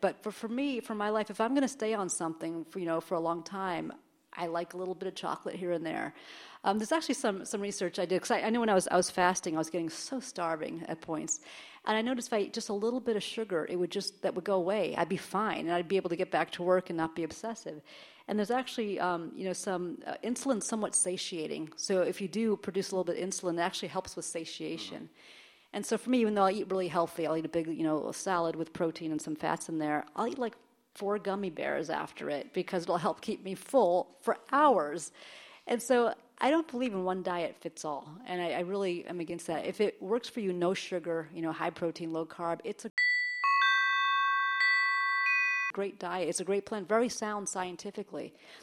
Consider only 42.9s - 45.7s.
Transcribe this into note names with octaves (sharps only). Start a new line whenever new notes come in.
B6
C#6
G6
B6
D#7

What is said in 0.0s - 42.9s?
But for, for me, for my life, if I'm going to stay on something, for, you know, for a long time, I like a little bit of chocolate here and there. Um, there's actually some, some research I did because I, I knew when I was I was fasting, I was getting so starving at points, and I noticed if I ate just a little bit of sugar, it would just that would go away. I'd be fine, and I'd be able to get back to work and not be obsessive. And there's actually, um, you know, some uh, insulin somewhat satiating. So if you do produce a little bit of insulin, it actually helps with satiation. And so for me, even though I eat really healthy, I'll eat a big, you know, salad with protein and some fats in there. I'll eat like four gummy bears after it because it'll help keep me full for hours. And so I don't believe in one diet fits all, and I, I really am against that. If it works for you, no sugar, you know, high protein, low carb, it's a